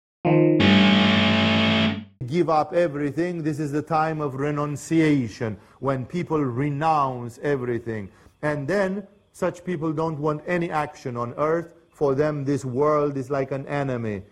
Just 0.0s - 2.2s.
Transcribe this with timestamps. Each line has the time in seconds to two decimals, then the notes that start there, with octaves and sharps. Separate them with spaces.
0.25 D#3 F3
0.60 G2 A3 C#4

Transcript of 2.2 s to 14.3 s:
give up everything. This is the time of renunciation, when people renounce everything. And then such people don't want any action on earth. For them, this world is like an enemy.